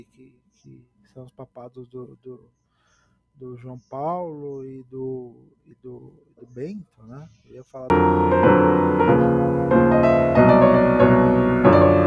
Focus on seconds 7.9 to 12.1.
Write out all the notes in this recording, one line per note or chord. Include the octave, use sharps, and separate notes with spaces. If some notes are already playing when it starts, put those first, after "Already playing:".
Already playing: F2 D3 F#3 A#4
C5
F2 D3 F#3 B4
A#4
D#2 C#3 F3 B4
D#2 C#3 F3 C5
D#5
E5
C2 B2 F#3 D#5
D5
C#5
D5
C2 B2 F#3 C#5
F#2 D3 F3 C#5
D5
C#5